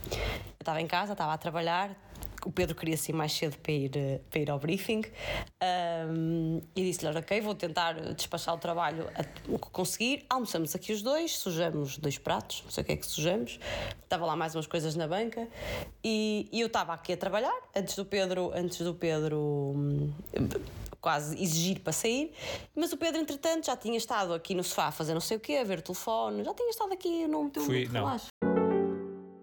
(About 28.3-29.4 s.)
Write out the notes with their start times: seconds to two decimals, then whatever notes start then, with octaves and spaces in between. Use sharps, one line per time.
28.42 F#2 F#3 A3 B4
28.56 A4
28.71 G4